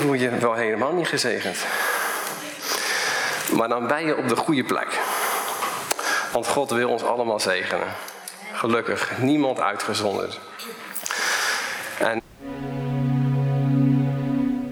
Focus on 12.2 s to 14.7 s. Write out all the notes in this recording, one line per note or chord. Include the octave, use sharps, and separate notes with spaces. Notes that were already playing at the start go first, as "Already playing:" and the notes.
C#3 B3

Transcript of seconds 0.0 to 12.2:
voel je je wel helemaal niet gezegend. Maar dan ben je op de goede plek. Want God wil ons allemaal zegenen. Gelukkig, niemand uitgezonderd. En